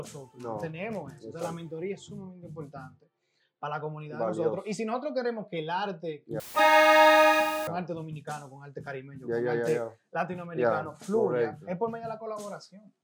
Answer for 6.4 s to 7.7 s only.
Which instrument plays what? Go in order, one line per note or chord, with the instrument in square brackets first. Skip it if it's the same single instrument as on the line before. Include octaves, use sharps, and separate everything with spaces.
[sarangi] D#4 [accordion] G#5 A#5 D#6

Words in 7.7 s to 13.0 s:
con arte dominicano, con arte caribeño, con arte latinoamericano Ya, fluya, correcto. es por medio de la colaboración.